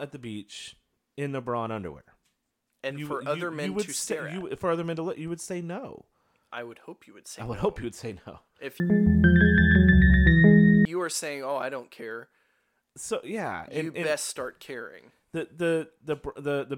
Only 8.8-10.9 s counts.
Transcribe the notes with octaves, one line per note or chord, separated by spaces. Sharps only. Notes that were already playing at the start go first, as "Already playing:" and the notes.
Already playing: F3 A6
G#3
E2
F3 G6
A6
G#3 G#6
E2 A6
G#6
F#3 A6
C#2 A6
A#6
C#2 A6
E3 A#6
G#3